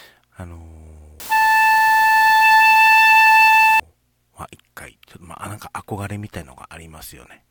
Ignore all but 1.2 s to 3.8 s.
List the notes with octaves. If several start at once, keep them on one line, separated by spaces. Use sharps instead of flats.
A5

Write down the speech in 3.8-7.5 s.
まあ一回、ちょっとまあなんか憧れみたいのがありますよね。